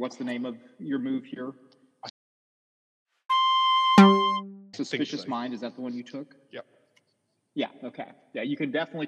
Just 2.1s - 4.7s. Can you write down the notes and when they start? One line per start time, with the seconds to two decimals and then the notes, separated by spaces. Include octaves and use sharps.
3.29 C6
3.98 G3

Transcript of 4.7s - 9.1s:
Suspicious so. mind. Is that the one you took? Yep. Yeah, okay. Yeah, you can definitely